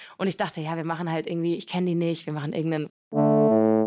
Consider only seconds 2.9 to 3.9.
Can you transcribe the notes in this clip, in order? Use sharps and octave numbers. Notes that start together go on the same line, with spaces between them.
D3 A3
A2